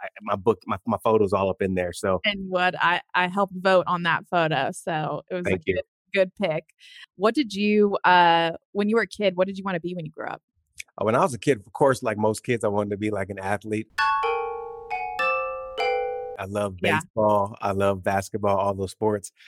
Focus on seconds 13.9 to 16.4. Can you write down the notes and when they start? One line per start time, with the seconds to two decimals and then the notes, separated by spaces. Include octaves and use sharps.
13.98 A5 C#6 F#6 G#6 A6
14.23 A4 A#4 G5 G#5
14.91 F#5 G#5
15.19 C5 D6 E6 A6 E7
15.78 A4 B4 F5 G5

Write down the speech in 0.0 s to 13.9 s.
my book, my, my photos all up in there. So and what I I helped vote on that photo, so it was Thank a good, good pick. What did you uh when you were a kid? What did you want to be when you grew up? Uh, when I was a kid, of course, like most kids, I wanted to be like an athlete.